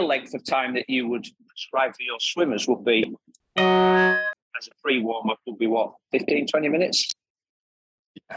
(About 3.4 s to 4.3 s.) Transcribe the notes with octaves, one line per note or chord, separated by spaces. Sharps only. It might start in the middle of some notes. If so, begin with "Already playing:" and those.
F#3 D#5 F#5
C6 G#6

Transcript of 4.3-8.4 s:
as a pre warm up would be what 15 20 minutes yeah